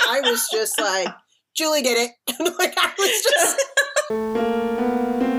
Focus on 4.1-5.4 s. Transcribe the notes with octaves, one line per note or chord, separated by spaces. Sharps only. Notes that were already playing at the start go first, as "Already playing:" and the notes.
Already playing: A3
A#3
B3
C4